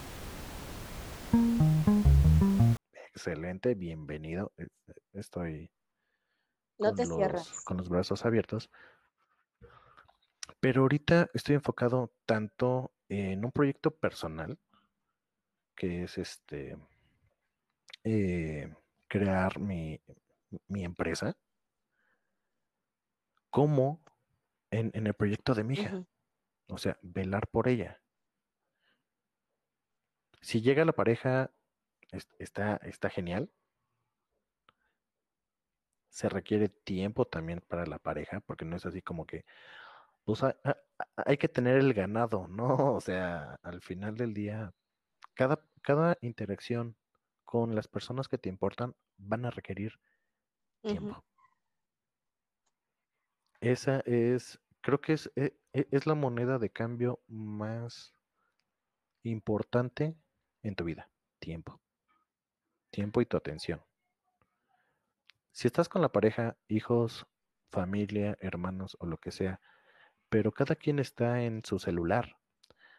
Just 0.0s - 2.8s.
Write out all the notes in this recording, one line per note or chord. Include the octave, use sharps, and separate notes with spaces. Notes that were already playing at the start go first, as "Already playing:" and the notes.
A#3
D#3
G#3
C#2
D#2
G3
A#2